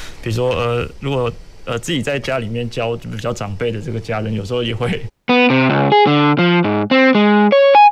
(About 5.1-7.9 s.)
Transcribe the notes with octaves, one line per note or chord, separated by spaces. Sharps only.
B3
C3
C#2
G#4
D3
F3
G#2
C4
G#3
C#5
G#5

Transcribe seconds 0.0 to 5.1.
比如说呃如果。呃，自己在家里面教就比较长辈的这个家人，有时候也会